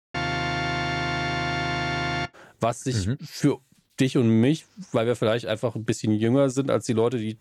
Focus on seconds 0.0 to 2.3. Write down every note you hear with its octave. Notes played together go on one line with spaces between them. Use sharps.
D#2 C3 F4 F5 A5 C#6